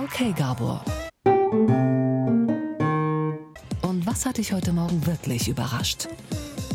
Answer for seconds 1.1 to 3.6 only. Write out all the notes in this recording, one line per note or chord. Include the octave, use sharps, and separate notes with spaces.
G4
A3
C3
A#3
D#4
D#3